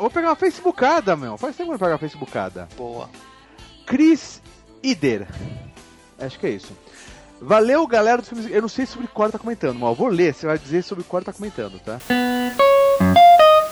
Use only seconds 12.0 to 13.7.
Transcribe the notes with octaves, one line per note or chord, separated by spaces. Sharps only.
B3
C#5
F#2
F5
D#5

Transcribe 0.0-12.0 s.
Vou pegar uma Facebookada, meu. Faz tempo que eu pego uma Facebookada. Boa. Chris Ider. Acho que é isso. Valeu, galera dos filmes. Eu não sei sobre qual tá comentando, mas vou ler. Você vai dizer sobre qual tá comentando, tá?